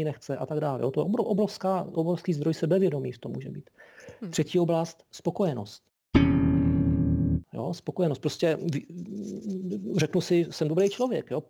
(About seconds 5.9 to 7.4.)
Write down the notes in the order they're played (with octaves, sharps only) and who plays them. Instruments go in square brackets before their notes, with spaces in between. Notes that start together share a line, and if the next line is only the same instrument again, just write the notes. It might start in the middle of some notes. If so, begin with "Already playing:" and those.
[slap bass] D#1 E2 C3 C#4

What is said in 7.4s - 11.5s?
Jo? Spokojenost. Prostě řeknu si, jsem dobrý člověk, jo?